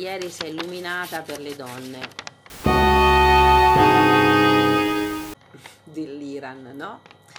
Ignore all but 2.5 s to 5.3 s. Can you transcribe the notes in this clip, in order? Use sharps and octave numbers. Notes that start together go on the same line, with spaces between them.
C#2 F#4 D#5 A5
G2 C3 D#4 G#4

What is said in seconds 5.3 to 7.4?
dell'Iran, no?